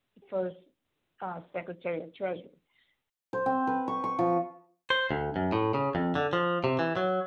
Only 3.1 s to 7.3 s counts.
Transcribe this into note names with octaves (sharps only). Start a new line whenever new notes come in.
C5
C4
B4
C#6
C#6
F3
C5
D2
F#2
A2
C#3
F2
D3
F3
C3
E3
F#3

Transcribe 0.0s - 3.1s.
the first uh, Secretary of Treasury